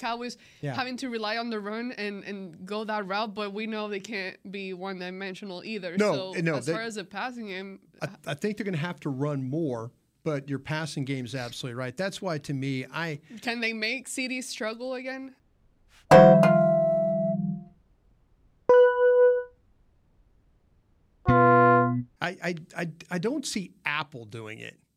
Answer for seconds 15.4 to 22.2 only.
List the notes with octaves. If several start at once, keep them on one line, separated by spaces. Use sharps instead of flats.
D#3 F3 G3 E4 F#4 C5 E5
F4
B4 F#6
B2 B3 F4 B4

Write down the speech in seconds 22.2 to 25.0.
I, I, I, I don't see Apple doing it.